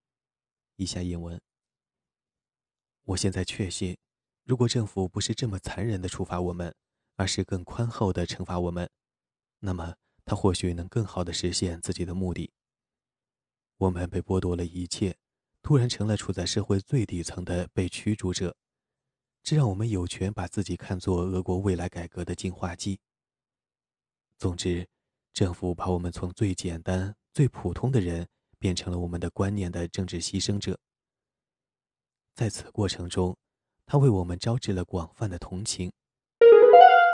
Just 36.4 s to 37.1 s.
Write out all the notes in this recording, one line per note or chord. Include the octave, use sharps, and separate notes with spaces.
A#4
G#4
B4
F5
F#5
F5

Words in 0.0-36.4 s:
以下引文。我现在确信，如果政府不是这么残忍地处罚我们，而是更宽厚地惩罚我们，那么他或许能更好地实现自己的目的。我们被剥夺了一切，突然成了处在社会最底层的被驱逐者，这让我们有权把自己看作俄国未来改革的净化剂。总之，政府把我们从最简单、最普通的人变成了我们的观念的政治牺牲者。在此过程中，他为我们招致了广泛的同情，